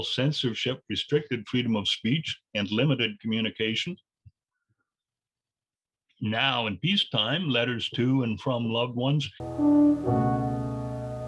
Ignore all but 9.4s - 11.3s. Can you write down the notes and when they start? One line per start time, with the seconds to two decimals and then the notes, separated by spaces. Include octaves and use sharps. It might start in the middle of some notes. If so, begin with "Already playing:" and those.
Already playing: E2 B2
9.58 D4
10.05 C#2 B2 A3 F#4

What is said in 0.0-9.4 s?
censorship restricted freedom of speech and limited communication. Now, in peacetime, letters to and from loved ones